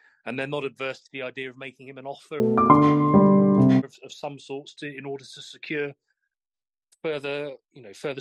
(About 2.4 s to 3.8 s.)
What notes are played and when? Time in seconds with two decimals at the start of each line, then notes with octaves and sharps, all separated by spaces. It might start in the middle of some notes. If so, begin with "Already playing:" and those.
Already playing: B2 A3
2.57 D6
2.69 D3 C6
3.14 G3
3.57 C3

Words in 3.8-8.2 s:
of, of some sorts to in order to secure further, you know, further